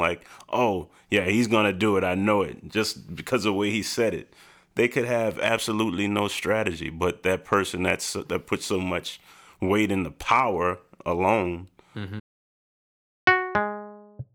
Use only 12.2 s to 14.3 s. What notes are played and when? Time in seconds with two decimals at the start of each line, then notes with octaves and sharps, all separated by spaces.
13.27 F#4
13.55 G#3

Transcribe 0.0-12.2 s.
like, oh yeah, he's gonna do it, I know it, just because of the way he said it. They could have absolutely no strategy, but that person that's that puts so much weight in the power alone, Mm-hmm.